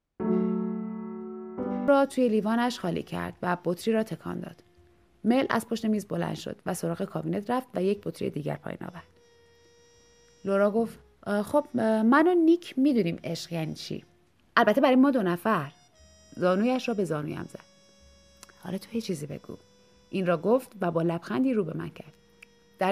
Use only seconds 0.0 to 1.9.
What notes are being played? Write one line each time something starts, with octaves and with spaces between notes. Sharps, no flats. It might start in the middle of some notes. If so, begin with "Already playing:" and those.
F#3 A3
G3 B3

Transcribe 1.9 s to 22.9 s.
را توی لیوانش خالی کرد و بطری را تکان داد. مل از پشت میز بلند شد و سراغ کابینت رفت و یک بطری دیگر پایین آورد. لورا گفت خب من و نیک می‌دونیم عشق یعنی چی. البته برای ما دو نفر. زانویش را به زانویم زد. حالا تو یه چیزی بگو. این را گفت و با لبخندی رو به من کرد. در